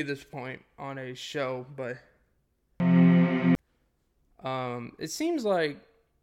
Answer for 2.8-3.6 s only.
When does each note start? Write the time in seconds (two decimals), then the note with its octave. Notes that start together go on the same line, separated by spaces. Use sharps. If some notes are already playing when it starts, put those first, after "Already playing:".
Already playing: C3 F3